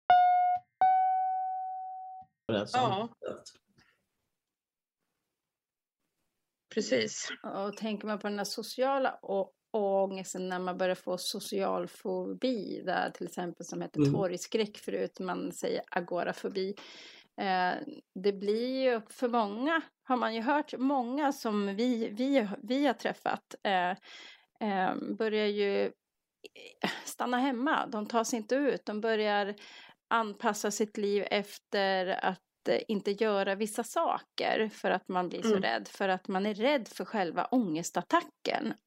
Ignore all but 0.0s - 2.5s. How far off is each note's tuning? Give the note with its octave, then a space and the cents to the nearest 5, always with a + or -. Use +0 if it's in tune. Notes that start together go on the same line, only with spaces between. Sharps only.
F#5 -45
F#5 +25